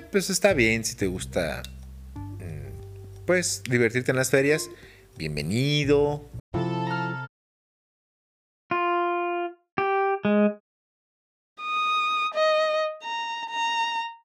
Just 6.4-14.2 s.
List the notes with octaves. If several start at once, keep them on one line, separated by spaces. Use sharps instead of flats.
C3 F3 E4 F4 A4
A#5 F6
F4
G4
G#3
D#6
D#5
A#5
A#5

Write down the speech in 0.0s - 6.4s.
pues está bien si te gusta, mm, pues divertirte en las ferias, bienvenido,